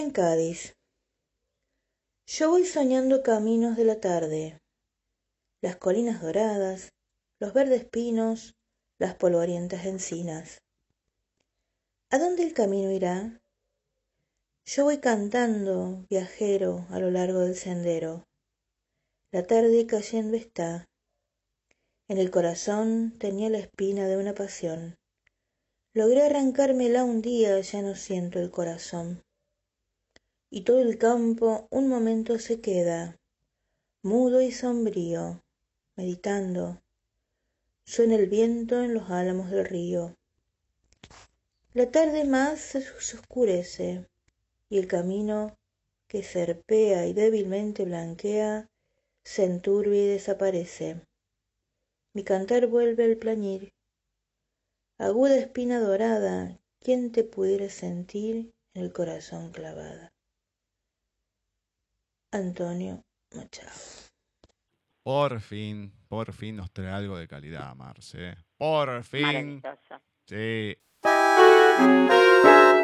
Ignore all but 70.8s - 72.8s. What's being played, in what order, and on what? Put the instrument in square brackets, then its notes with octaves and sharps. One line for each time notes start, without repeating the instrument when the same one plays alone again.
[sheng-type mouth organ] E4 G4 G#5 [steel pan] D#5
[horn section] F#4 [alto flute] A4
[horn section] F#3 G#4 [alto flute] C4
[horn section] F4 A#4 [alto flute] F#4 [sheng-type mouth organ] C5 A#5
[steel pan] D4 G#4 A#4 [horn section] E5